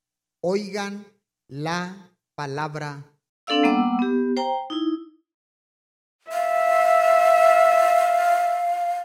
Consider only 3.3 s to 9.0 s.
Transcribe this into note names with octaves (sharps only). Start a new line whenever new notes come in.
C4 D4 A4 D5 F5 E6
G3 A#3 B3 F#5 D6 E6
B3 G4
C5 G5 A#5
D#4 E4
E5 F5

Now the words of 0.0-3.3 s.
oigan la palabra